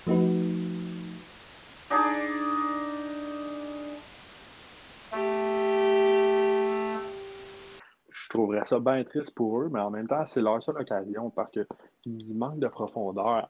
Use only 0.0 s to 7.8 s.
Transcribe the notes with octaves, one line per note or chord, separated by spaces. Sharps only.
F3 A3 D#4 F#4 B4
D4 D#4 G#4 D5
A3 G4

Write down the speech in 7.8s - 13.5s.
Je trouverais ça bien triste pour eux, mais en même temps, c'est leur seule occasion parce qu'il manque de profondeur.